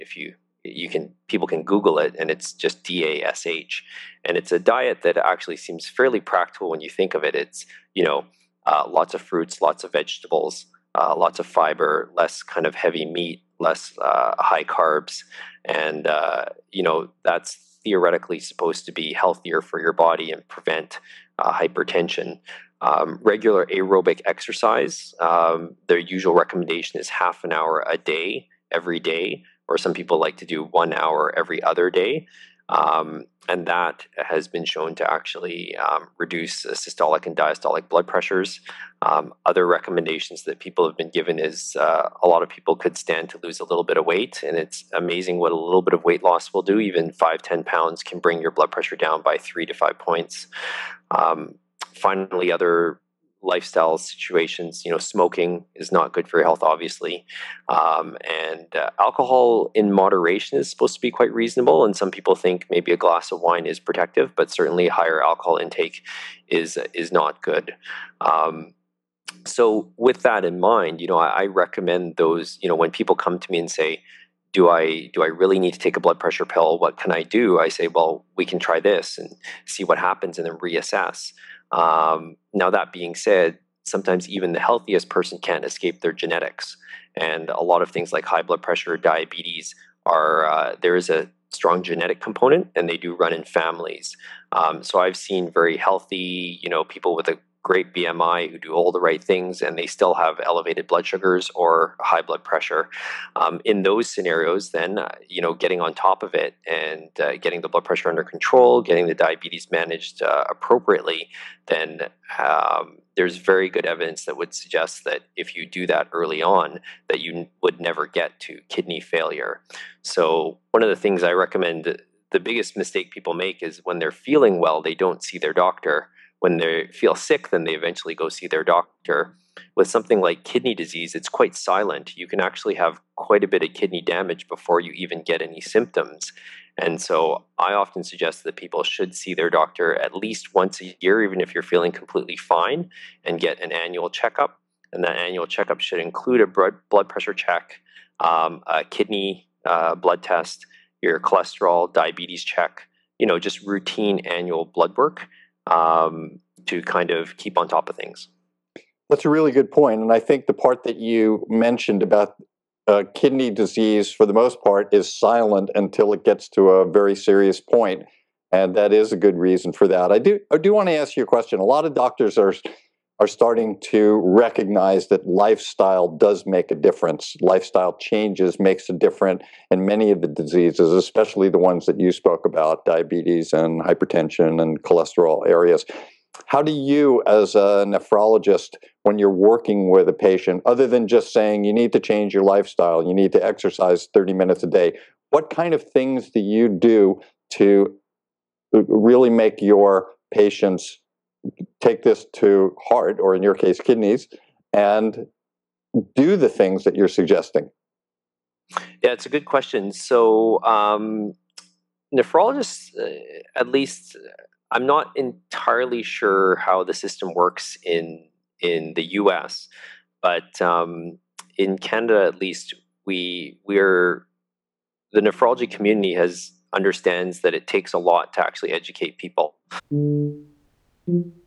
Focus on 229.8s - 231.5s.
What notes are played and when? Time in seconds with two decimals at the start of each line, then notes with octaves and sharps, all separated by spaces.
229.91 D3
231.07 F3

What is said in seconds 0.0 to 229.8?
If you you can people can google it and it's just d-a-s-h and it's a diet that actually seems fairly practical when you think of it it's you know uh, lots of fruits lots of vegetables uh, lots of fiber less kind of heavy meat less uh, high carbs and uh, you know that's theoretically supposed to be healthier for your body and prevent uh, hypertension um, regular aerobic exercise um, their usual recommendation is half an hour a day every day or some people like to do one hour every other day. Um, and that has been shown to actually um, reduce systolic and diastolic blood pressures. Um, other recommendations that people have been given is uh, a lot of people could stand to lose a little bit of weight, and it's amazing what a little bit of weight loss will do. Even five, 10 pounds can bring your blood pressure down by three to five points. Um, finally, other lifestyle situations. You know, smoking is not good for your health, obviously, um, and uh, alcohol in moderation is supposed to be quite reasonable. And some people think maybe a glass of wine is protective, but certainly higher alcohol intake is is not good. Um, so, with that in mind, you know, I, I recommend those. You know, when people come to me and say, do I do I really need to take a blood pressure pill? What can I do? I say, well, we can try this and see what happens, and then reassess. Um, now, that being said, sometimes even the healthiest person can't escape their genetics. And a lot of things like high blood pressure, diabetes, are uh, there is a strong genetic component, and they do run in families. Um, so I've seen very healthy, you know, people with a great BMI who do all the right things and they still have elevated blood sugars or high blood pressure. Um, in those scenarios, then, uh, you know, getting on top of it and uh, getting the blood pressure under control, getting the diabetes managed uh, appropriately, then um, there's very good evidence that would suggest that if you do that early on, that you would never get to kidney failure. So, one of the things I recommend the biggest mistake people make is when they're feeling well, they don't see their doctor when they feel sick, then they eventually go see their doctor. With something like kidney disease, it's quite silent. You can actually have quite a bit of kidney damage before you even get any symptoms. And so I often suggest that people should see their doctor at least once a year, even if you're feeling completely fine, and get an annual checkup. And that annual checkup should include a blood pressure check, um, a kidney uh, blood test, your cholesterol, diabetes check, you know, just routine annual blood work um, to kind of keep on top of things. That's a really good point, and I think the part that you mentioned about uh, kidney disease, for the most part, is silent until it gets to a very serious point, and that is a good reason for that. I do I do want to ask you a question. A lot of doctors are are starting to recognize that lifestyle does make a difference. Lifestyle changes makes a difference in many of the diseases, especially the ones that you spoke about, diabetes and hypertension and cholesterol areas. How do you, as a nephrologist, when you're working with a patient, other than just saying you need to change your lifestyle, you need to exercise 30 minutes a day, what kind of things do you do to uh, really make your patients take this to heart, or in your case, kidneys, and do the things that you're suggesting? Yeah, it's a good question. So, um, nephrologists, uh, at least, I'm not entirely sure how the system works in in the U.S., but um, in Canada, at least, we we're the nephrology community has understands that it takes a lot to actually educate people.